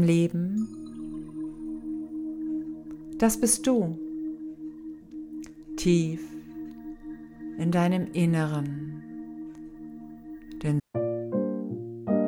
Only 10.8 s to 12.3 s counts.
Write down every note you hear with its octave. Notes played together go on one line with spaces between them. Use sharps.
A#2 D5
G3 A#3 D4 C5
A#2
G3 A#3 D4 D#5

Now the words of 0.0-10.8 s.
Leben, das bist du, tief in deinem Inneren, denn